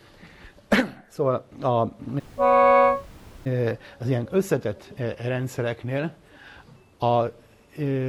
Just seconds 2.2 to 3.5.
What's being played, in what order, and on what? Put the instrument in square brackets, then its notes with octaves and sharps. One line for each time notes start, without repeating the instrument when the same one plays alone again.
[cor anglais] B3 [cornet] C#5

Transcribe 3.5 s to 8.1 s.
az ilyen összetett rendszereknél a,